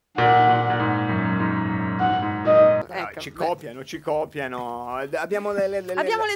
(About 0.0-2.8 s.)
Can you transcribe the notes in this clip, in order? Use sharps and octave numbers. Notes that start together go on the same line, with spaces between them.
A#2 F#5
A#2
A#2
G#2
F#2
G#2
F#2
G#2 F#5
G#2
A#2 D#5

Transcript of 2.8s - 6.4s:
però ecco, ci beh. copiano, ci copiano. Abbiamo le, le- le- Abbiamo le